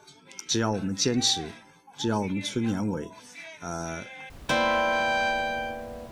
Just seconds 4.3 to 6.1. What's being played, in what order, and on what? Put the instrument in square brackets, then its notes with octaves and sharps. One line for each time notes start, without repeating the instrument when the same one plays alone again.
[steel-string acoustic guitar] A#3 B3 D5 [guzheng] E4 C5 [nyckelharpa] G5